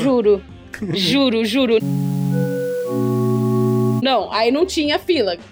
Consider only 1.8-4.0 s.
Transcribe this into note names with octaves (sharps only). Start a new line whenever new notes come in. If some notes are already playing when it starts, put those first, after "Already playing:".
Already playing: C#3 F#3 C#4
B4
B2 A3 C#4 F#4
F#4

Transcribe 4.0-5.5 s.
Não, aí não tinha fila.